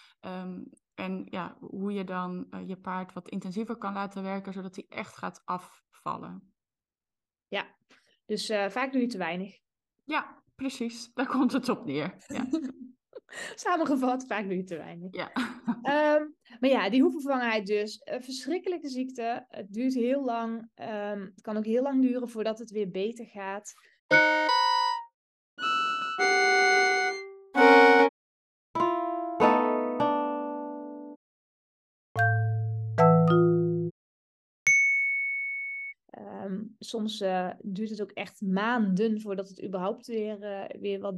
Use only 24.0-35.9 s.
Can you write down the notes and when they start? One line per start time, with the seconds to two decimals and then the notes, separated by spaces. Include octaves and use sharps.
24.11 D#4 C5 A#5 F#6 C#7
24.49 B5
25.60 E6 F#6
26.19 G4 F#5 C7
27.56 C4 C#4 A#4 F#5
28.75 E4 F4
29.40 A3 B3 D#4 A4
30.00 D4
32.16 A2 F5 G6
32.98 E3 B4 E5 F#5 A5 E6
33.28 F4 D#6
34.67 C#7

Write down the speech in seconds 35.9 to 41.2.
Um, soms uh, duurt het ook echt maanden voordat het überhaupt weer, uh, weer wat